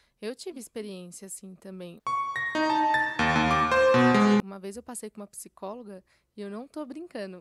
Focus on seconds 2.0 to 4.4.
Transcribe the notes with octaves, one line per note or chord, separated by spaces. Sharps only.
C#6
A#6
D#4
A5
A6
D#2
D#2
D6
C5
B2
G#3